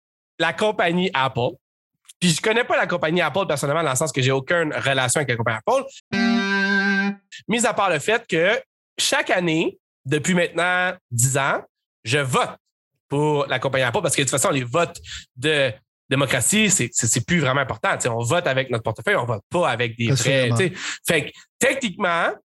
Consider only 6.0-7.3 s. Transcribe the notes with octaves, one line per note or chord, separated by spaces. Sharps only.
G3 A#3
G6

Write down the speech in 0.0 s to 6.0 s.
la compagnie Apple. Puis je connais pas la compagnie Apple personnellement dans le sens que j'ai aucune relation avec la compagnie Apple,